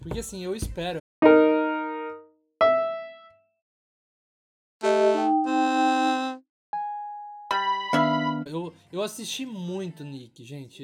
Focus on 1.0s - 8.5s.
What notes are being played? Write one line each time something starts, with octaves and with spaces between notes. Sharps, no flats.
D#4 A#4
E5
A3 G4 D#5
D#4 G5
C4
G#5
G3 B5
D#3 B3 D4 E5 F5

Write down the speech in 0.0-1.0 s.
Porque, assim, eu espero.